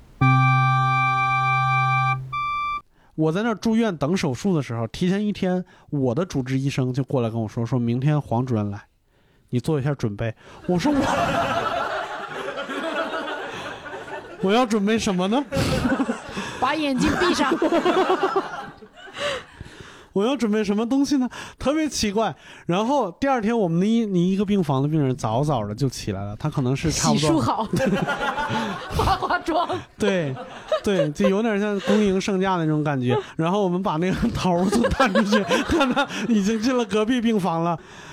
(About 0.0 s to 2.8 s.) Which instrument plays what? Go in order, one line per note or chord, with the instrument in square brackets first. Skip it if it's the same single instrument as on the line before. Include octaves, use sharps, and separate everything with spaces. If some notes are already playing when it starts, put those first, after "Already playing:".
[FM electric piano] C3 [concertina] G5 D6
[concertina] D6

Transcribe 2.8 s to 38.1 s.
我在那儿住院等手术的时候，提前一天，我的主治医生就过来跟我说，说明天黄主任来，你做一下准备。我说我我要准备什么呢？把眼睛闭上。我要准备什么东西呢？特别奇怪。然后第二天，我们的一你一个病房的病人早早的就起来了，他可能是差不多洗漱好，化化妆。对，对，就有点像恭迎圣驾那种感觉。然后我们把那个头探出去，看他已经进了隔壁病房了，